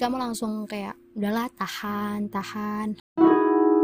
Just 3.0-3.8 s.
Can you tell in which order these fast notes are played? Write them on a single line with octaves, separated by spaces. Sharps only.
E4 F#4 D#4 G#4